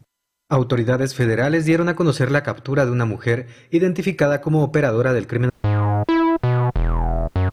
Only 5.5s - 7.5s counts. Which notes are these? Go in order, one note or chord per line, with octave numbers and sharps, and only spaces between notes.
G#2
E4
B2
E1
F#2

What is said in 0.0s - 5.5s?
Autoridades federales dieron a conocer la captura de una mujer identificada como operadora del crimen